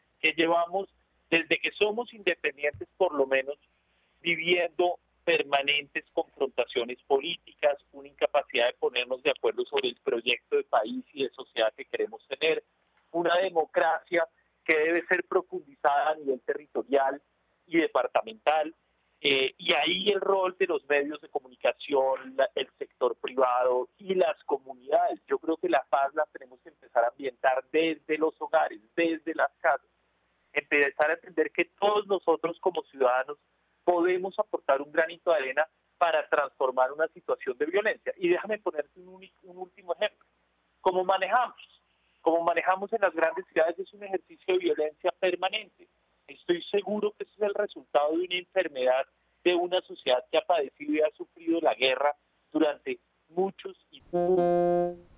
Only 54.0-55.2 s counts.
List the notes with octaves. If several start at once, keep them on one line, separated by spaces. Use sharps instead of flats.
F3
F#3
F3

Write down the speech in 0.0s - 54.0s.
que llevamos desde que somos independientes por lo menos viviendo permanentes confrontaciones políticas, una incapacidad de ponernos de acuerdo sobre el proyecto de país y de sociedad que queremos tener, una democracia que debe ser profundizada a nivel territorial y departamental, eh, y ahí el rol de los medios de comunicación, el sector privado y las comunidades. Yo creo que la paz la tenemos que empezar a ambientar desde los hogares, desde las casas empezar a entender que todos nosotros como ciudadanos podemos aportar un granito de arena para transformar una situación de violencia. Y déjame ponerte un, un último ejemplo. ¿Cómo manejamos? Como manejamos en las grandes ciudades es un ejercicio de violencia permanente. Estoy seguro que ese es el resultado de una enfermedad de una sociedad que ha padecido y ha sufrido la guerra durante muchos y